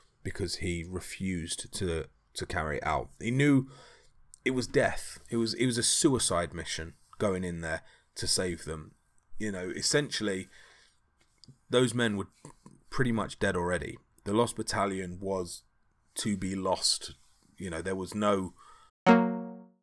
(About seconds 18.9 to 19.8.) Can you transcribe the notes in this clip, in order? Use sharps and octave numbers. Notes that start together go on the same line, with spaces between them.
F#3 A#3